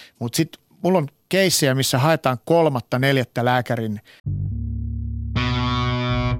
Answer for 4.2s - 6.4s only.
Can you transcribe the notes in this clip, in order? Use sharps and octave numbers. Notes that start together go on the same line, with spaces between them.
F1 G2 D3
C#2 G#2 A#3
B2
D1 A1